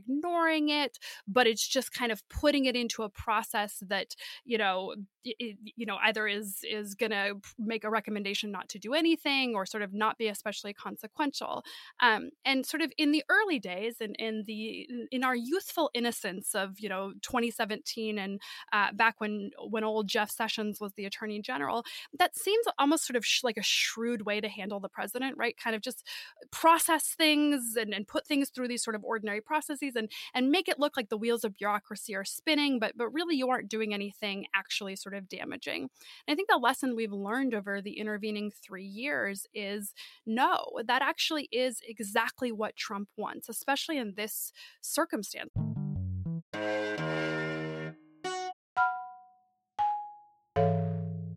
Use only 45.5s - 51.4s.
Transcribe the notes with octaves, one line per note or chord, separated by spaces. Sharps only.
A2 D#3 A3
D3 G3
F#2
E3
G#2
D#2
F#4
F#5 B5 F6
G#5
G#2 E3 A4 C#5 F5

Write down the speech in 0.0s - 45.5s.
ignoring it, but it's just kind of putting it into a process that, you know, it, you know either is is going to make a recommendation not to do anything or sort of not be especially consequential um, and sort of in the early days and in the in our youth youthful innocence of you know 2017 and uh, back when when old Jeff Sessions was the Attorney General, that seems almost sort of sh- like a shrewd way to handle the president, right? Kind of just process things and, and put things through these sort of ordinary processes and and make it look like the wheels of bureaucracy are spinning, but but really you aren't doing anything actually sort of damaging. And I think the lesson we've learned over the intervening three years is no, that actually is exactly what Trump wants, especially in this circumstance